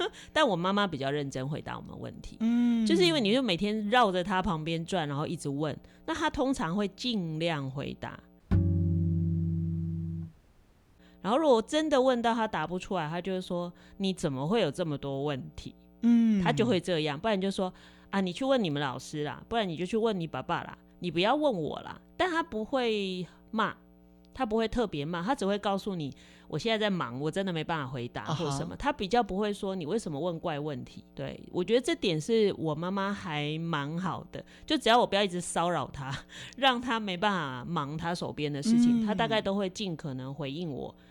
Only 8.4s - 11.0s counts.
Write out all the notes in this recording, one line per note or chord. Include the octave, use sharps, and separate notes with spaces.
F#2 E3